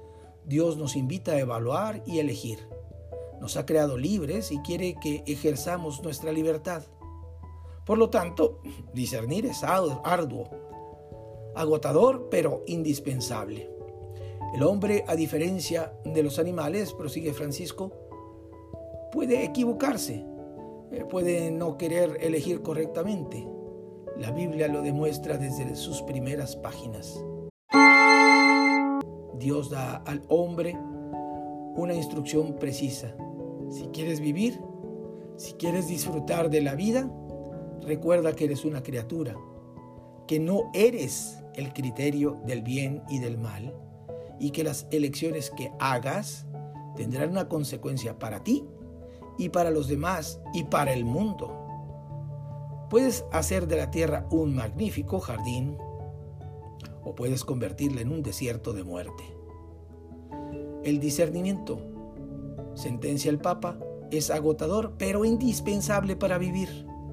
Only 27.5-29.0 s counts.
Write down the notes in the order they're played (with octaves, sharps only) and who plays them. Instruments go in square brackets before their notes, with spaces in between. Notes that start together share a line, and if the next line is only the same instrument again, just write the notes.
[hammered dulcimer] C#4 [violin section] A4 C7